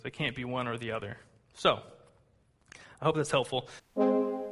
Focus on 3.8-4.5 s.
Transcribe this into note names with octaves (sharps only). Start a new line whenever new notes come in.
G#3 C4